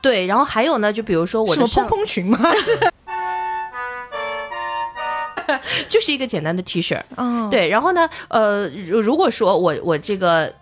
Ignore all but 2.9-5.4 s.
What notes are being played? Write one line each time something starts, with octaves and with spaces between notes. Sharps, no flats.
F#4 A5
B3
A#3 A4 C#5 D5
F4 D5 A#5
B3 D5 D#5 F#5 A#5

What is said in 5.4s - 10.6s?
就是一个简单的 T 恤，嗯，对，然后呢，呃，如果说我我这个。